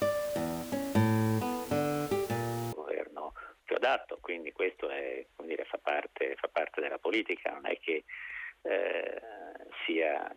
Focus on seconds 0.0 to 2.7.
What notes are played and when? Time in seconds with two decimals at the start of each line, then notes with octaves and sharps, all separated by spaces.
0.02 D5
0.36 E2
0.72 C#4
0.95 A2
1.41 B3
1.71 D3
2.11 G4
2.30 A#2